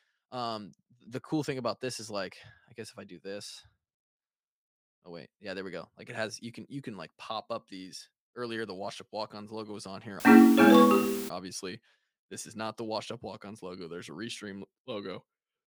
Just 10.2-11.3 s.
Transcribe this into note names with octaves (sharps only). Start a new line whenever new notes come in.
A#3 C#4 D4 E4 G#4
G#3 B3 E4 G#4 C#5
B4 G#5 C#6
G4